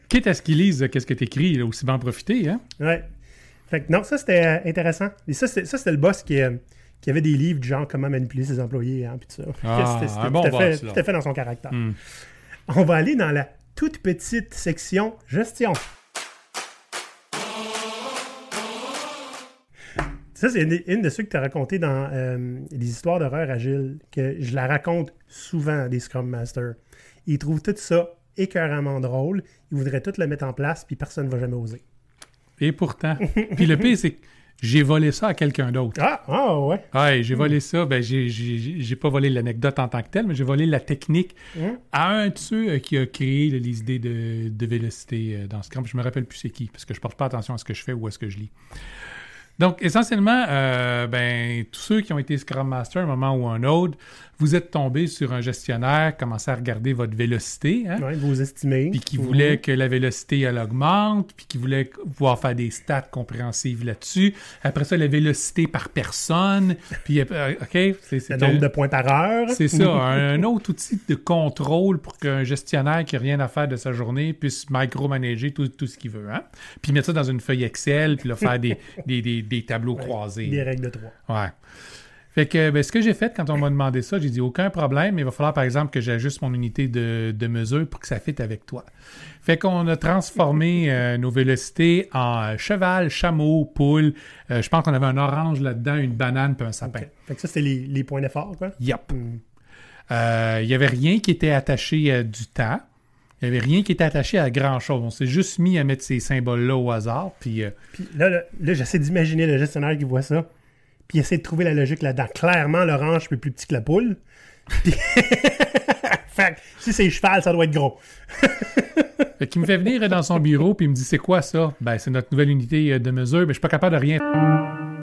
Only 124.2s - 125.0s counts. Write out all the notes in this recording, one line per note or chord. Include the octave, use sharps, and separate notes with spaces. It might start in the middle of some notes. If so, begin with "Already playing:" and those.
Already playing: D4
D#3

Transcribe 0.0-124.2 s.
quitte à ce qu'ils lisent, qu'est-ce que t'écris, là, aussi bien en profiter, hein? Ouais. Fait que non, ça c'était euh, intéressant. Et ça, c'était ça, c'était le boss qui, euh, qui avait des livres du genre comment manipuler ses employés, hein, puis tout ça. Ah, C'était- bon tout, à fait, tout à fait dans son caractère. Hmm. On va aller dans la toute petite section gestion. Ça, c'est une, une de ceux que tu as raconté dans euh, les histoires d'horreur agile, que je la raconte souvent à des Scrum Masters. Ils trouvent tout ça écœuramment drôle. Ils voudraient tout le mettre en place, puis personne ne va jamais oser. Et pourtant. Puis le pire, c'est j'ai volé ça à quelqu'un d'autre. Ah, ah ouais. Ouais, j'ai volé ça. Ben, j'ai- j'ai j'ai pas volé l'anecdote en tant que telle, mais j'ai volé la technique Hum. à un de ceux euh, qui a créé les idées de, de vélocité euh, dans Scrum. Je me rappelle plus c'est qui, parce que je porte pas attention à ce que je fais ou à ce que je lis. Donc, essentiellement, euh, ben, tous ceux qui ont été Scrum Master à un moment ou un autre, vous êtes tombés sur un gestionnaire, commencez à regarder votre vélocité, hein, Ouais, vous estimez. puis qui Mhm. voulait que la vélocité elle augmente, puis qui voulait pouvoir faire des stats compréhensives là-dessus. Après ça, la vélocité par personne, puis euh, ok, c'est Le nombre de points par heure. c'est ça, un, un autre outil de contrôle pour qu'un gestionnaire qui n'a rien à faire de sa journée puisse micromanager tout, tout ce qu'il veut, hein. Puis mettre ça dans une feuille Excel, puis là, faire des, des, des, des tableaux croisés. Des règles de trois. Ouais. Fait que ben, ce que j'ai fait quand on m'a demandé ça, j'ai dit aucun problème, mais il va falloir par exemple que j'ajuste mon unité de, de mesure pour que ça fitte avec toi. Fait qu'on a transformé euh, nos vélocités en euh, cheval, chameau, poule. Euh, je pense qu'on avait un orange là-dedans, une banane puis un sapin. Fait que ça, c'était les, les points d'effort, quoi. Hmm. Euh, Il y avait rien qui était attaché du temps. Il y avait rien qui était attaché à grand-chose. On s'est juste mis à mettre ces symboles-là au hasard, puis... euh, Puis là, là, là, j'essaie d'imaginer le gestionnaire qui voit ça, puis il essaie de trouver la logique là-dedans. Clairement, l'orange est plus petit que la poule. Puis... fait que si c'est cheval, ça doit être gros. Qu'il me fait venir dans son bureau puis il me dit c'est quoi ça? Ben c'est notre nouvelle unité euh, de mesure, mais je suis pas capable de rien